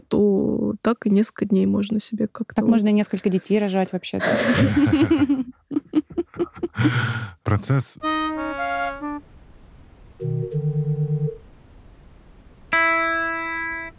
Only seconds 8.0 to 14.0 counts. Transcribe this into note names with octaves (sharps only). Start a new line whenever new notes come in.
D#4 D#5
C#4
F5
D4
B2 D#3
D3 D#3
E4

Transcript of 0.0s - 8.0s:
то так и несколько дней можно себе как-то... Так можно и несколько детей рожать вообще-то. Процесс